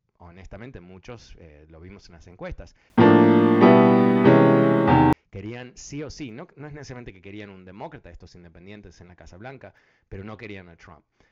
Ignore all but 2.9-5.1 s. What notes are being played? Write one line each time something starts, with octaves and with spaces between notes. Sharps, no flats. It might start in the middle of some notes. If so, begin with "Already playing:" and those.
A2 F3 A#3 D4
B2 G3 B3 E4
C3 E3 G#3 C#4
E2 C3 D#3